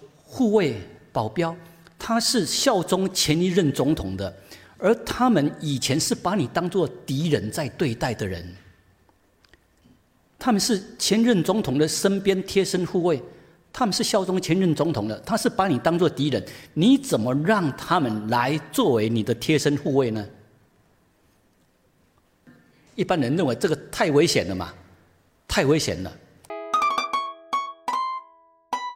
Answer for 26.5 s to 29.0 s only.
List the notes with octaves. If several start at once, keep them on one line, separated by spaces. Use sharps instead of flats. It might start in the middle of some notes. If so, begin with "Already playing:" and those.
Already playing: E4 G#4
D#6
D6
C#6
D6
C#6
C#6
B5
C6
B5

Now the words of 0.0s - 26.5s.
护卫保镖，他是效忠前一任总统的，而他们以前是把你当做敌人在对待的人。他们是前任总统的身边贴身护卫。他们是效忠前任总统的，他是把你当做敌人，你怎么让他们来作为你的贴身护卫呢？一般人认为这个太危险了嘛，太危险了。